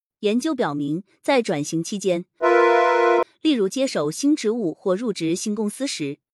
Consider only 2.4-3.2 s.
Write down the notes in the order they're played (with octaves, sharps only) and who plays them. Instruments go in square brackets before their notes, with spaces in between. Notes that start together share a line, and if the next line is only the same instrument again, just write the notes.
[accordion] F4 A#4 B4 E5